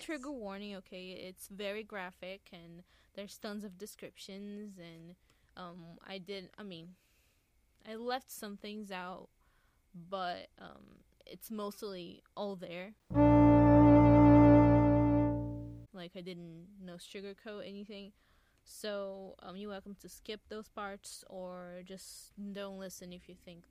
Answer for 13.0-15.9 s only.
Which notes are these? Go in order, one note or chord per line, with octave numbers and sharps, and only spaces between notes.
A#1 D4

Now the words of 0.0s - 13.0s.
trigger warning, okay? It's very graphic and there's tons of descriptions and um I did I mean I left some things out but um it's mostly all there.